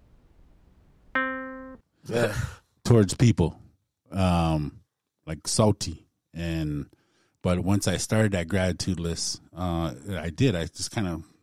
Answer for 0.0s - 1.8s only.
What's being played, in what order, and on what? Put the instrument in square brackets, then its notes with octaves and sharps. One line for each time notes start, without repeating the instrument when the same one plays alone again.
[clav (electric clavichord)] C4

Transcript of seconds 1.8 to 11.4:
Yeah. towards people. Um like salty. And but once I started that gratitude list, uh I did. I just kind of